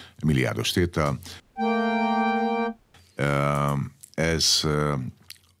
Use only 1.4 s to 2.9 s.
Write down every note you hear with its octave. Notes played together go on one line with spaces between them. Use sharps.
A3 A#3 G5